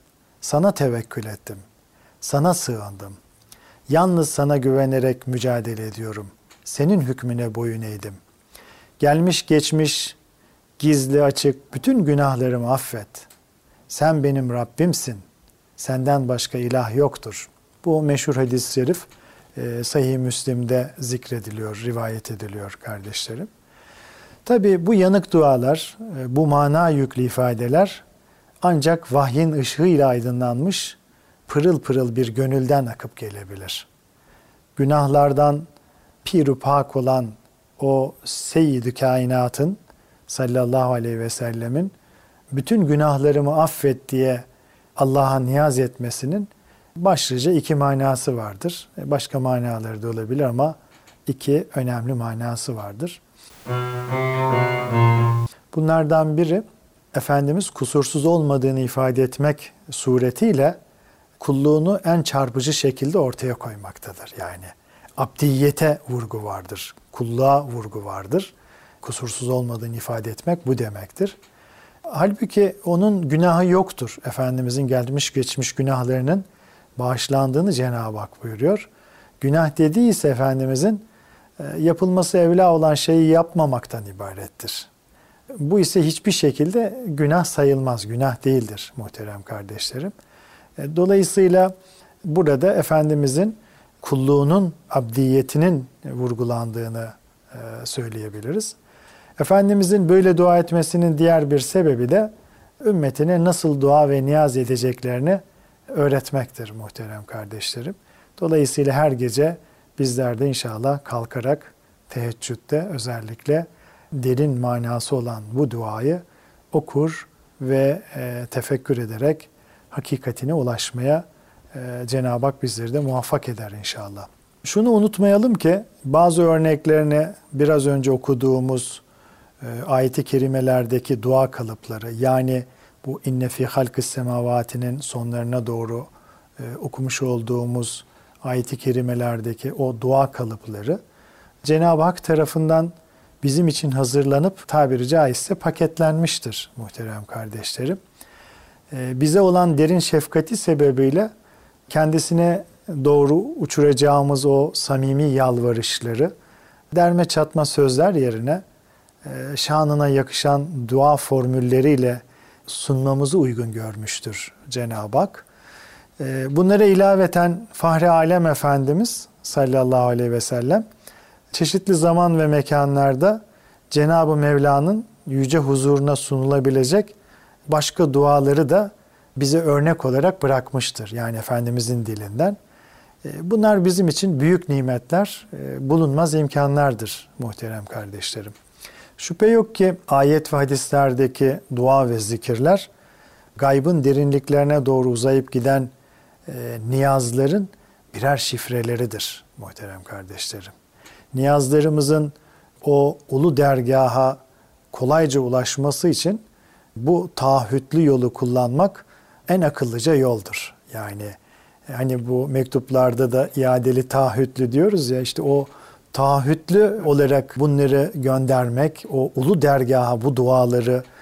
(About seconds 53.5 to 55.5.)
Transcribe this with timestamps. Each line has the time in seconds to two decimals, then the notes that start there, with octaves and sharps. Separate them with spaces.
53.67 B2
54.08 C3
54.50 B2
54.91 A#2